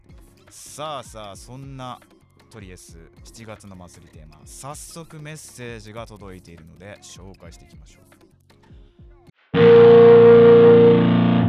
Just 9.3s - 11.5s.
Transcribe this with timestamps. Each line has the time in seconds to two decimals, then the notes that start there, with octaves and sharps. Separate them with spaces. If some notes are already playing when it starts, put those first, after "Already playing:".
9.54 F2 A#2 A#4